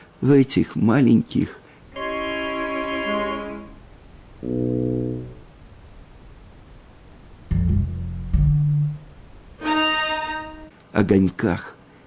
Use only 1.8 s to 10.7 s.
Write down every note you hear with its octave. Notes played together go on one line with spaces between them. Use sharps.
C#4 E4 G4 C#5 D#5 C6
G#3
B1
F2
F1
D3
D#4 A#5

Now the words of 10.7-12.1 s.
огоньках.